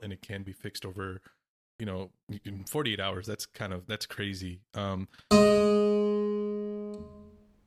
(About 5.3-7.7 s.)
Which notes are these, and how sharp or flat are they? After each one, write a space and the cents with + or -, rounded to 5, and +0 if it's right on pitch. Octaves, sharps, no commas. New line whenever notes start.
G#3 +0 D#5 +0